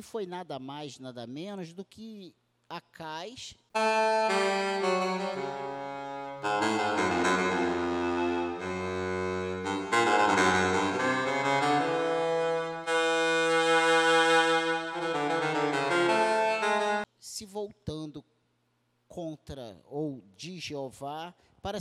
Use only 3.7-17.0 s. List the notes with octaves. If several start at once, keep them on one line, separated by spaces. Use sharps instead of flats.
A3
G3
F#3
F#3
G3
C#3
G#2
A2
G#2
F#2
F2
F#2
F#2
F2
F#2
G2
A#2
G#2
G#2
G2
F#2
F#2
G2
B2
C3
C#3
C#3
D3
E3
E3
F3
E3
D3
E3
D#3
D3
C#3
F3
A3
G#3
G#3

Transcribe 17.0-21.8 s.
se voltando contra ou de Jeová para